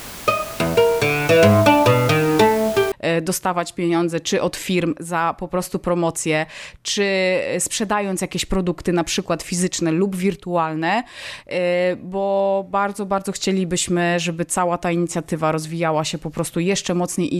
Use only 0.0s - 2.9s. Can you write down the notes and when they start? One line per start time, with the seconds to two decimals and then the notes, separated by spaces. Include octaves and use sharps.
0.28 D#5
0.60 E2
0.77 A#4
1.02 D3
1.29 E3
1.43 G#2
1.66 D4
1.86 B2
2.09 D#3
2.39 A3
2.77 G4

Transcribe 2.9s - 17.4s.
y, dostawać pieniądze czy od firm za po prostu promocję, czy sprzedając jakieś produkty, na przykład fizyczne lub wirtualne, y, bo bardzo, bardzo chcielibyśmy, żeby cała ta inicjatywa rozwijała się po prostu jeszcze mocniej i